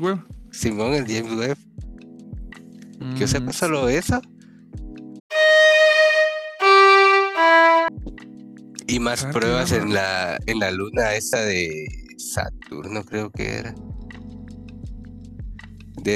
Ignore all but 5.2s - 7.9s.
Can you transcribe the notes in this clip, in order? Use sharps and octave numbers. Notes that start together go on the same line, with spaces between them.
D#5
G4
E4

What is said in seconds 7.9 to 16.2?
Y más pruebas en la, en la luna esta de Saturno, creo que era. De